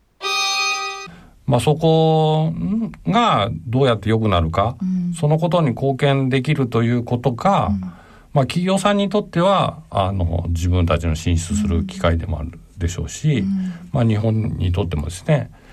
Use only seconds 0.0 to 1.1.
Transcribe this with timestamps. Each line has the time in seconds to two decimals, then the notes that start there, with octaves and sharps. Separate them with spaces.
0.22 G4 D#6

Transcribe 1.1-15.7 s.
まあ、そこがどうやって良くなるか、そのことに貢献できるということが、まあ、企業さんにとってはあの自分たちの進出する機会でもあるでしょうし、うん、まあ、日本にとってもですね